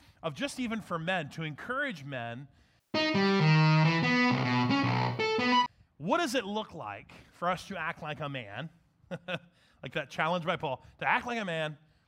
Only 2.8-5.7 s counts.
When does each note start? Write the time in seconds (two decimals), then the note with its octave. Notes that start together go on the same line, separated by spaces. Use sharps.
2.95 D#4
3.15 G3
3.41 D#3
3.85 E3
4.03 B3
4.31 C2
4.44 B2
4.70 C#4
4.83 B1
5.20 A4
5.39 B3
5.52 B5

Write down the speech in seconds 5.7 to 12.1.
what does it look like for us to act like a man like that challenge by Paul to act like a man